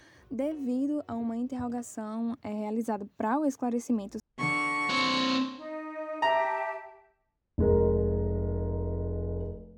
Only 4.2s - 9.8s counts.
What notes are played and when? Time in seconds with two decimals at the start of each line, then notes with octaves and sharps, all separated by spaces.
4.38 D3 C#6
4.90 C4 C#5
5.57 D#4
6.22 G4 E5 A5 A#5
7.58 F1 G#3 A#4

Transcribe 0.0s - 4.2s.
devido a uma interrogação é, realizada para o esclarecimento